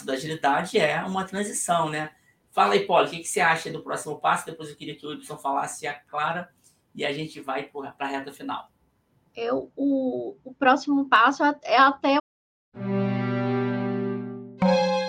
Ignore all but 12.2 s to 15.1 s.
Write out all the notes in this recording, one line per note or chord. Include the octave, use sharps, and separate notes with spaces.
B2 G3
F#3 C5 G#5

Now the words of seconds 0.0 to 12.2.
da agilidade é uma transição, né? Fala aí, Paulo, o que, que você acha do próximo passo? Depois eu queria que o Wilson falasse a Clara e a gente vai para a reta final. Eu, o, o próximo passo é, é até